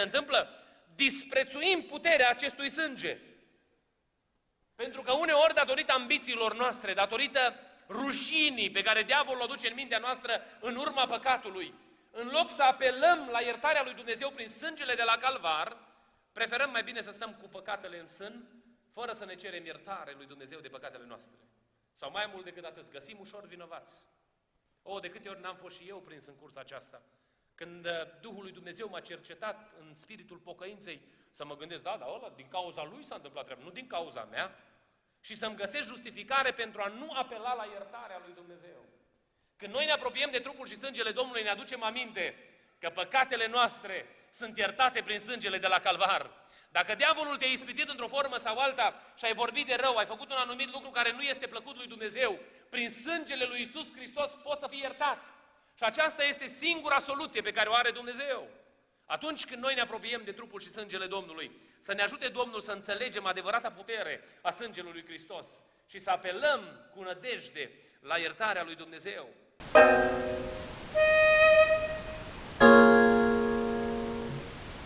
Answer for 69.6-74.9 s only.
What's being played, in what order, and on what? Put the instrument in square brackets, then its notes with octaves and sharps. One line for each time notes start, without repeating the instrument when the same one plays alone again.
[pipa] B2 C4 D#5
[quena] D#5
[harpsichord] A#3 F4 G#4 C#5 G#5